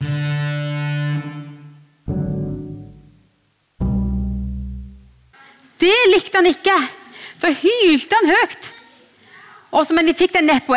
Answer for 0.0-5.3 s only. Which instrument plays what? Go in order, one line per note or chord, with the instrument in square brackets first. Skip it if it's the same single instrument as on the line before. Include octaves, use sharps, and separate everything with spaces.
[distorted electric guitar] D3
[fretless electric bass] G#1 D3 F#3
[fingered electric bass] C2 B2 G3